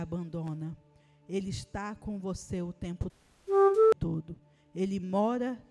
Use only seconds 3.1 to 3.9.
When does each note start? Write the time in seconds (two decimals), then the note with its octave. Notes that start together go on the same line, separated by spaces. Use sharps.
3.49 G4
3.75 A4